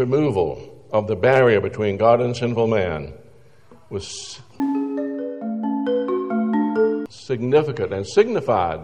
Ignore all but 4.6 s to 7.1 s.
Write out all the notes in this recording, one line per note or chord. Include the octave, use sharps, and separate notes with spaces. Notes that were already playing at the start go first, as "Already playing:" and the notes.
Already playing: C#4
G#4
D5
B4
A3
C#4
B4
F#4
A3
D4
A4